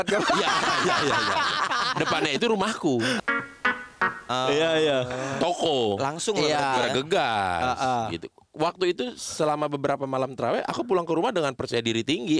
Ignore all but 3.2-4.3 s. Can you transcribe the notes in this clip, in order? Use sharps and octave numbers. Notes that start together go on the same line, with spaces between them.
A#3 C#4
G#3 B3
F#3 A#3